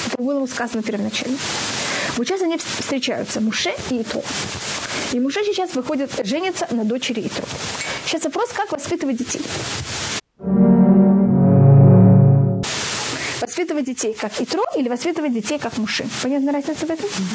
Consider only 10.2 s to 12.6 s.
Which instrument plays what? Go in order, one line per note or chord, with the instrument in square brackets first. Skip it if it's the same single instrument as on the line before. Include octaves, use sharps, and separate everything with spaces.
[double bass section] D2 F#3 G3 A#3
A2 C#3 F#3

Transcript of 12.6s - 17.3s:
Воспитывать детей как Итро или воспитывать детей как Муши. Понятна разница в этом?